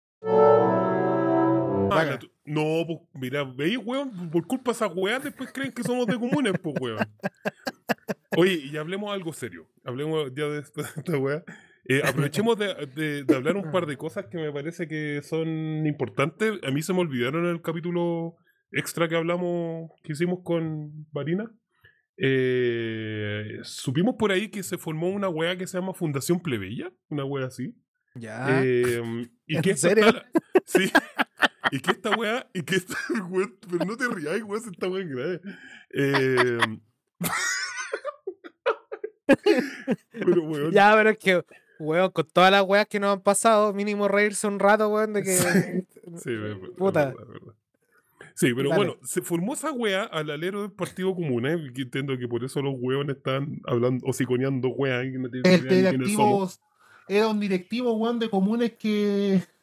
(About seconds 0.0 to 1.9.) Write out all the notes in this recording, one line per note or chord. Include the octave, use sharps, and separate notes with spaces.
A#2 F#3 A4
C3 F#3 E4
G2